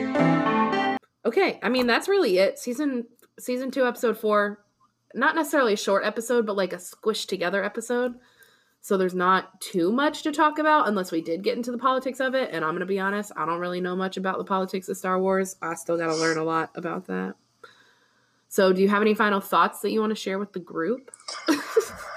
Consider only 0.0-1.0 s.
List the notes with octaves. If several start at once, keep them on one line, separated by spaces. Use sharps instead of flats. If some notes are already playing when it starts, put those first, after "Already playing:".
Already playing: A3 C4
D4
E3 C4
A3
G4